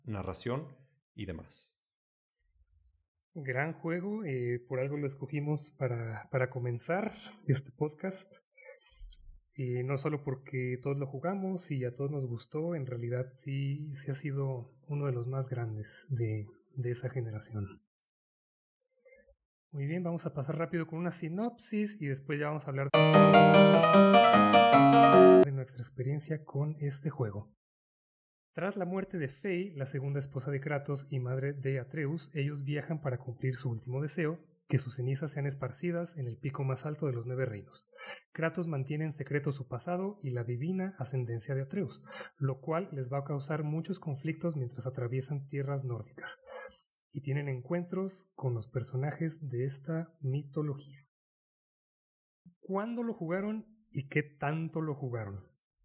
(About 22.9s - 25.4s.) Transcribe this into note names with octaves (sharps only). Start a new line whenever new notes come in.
D#3 D5
G2 D#5
D#3 F5
G3 D5
E3
D#5
G3
A#3 D5
E5
G#2 D#5
A#3 D5
C#3 E5
A#3
D#5
F#2